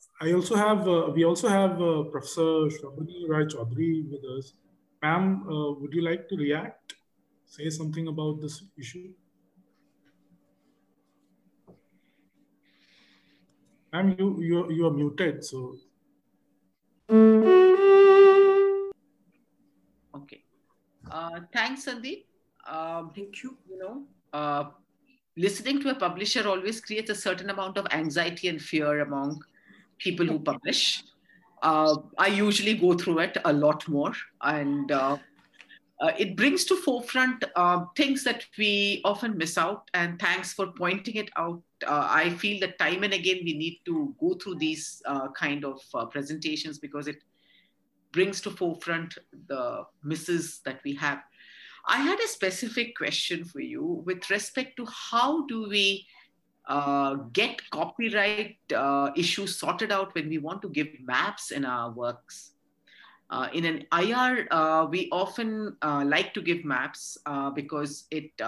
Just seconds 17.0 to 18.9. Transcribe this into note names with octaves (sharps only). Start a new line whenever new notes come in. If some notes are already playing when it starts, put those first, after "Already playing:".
A3
F#4
G4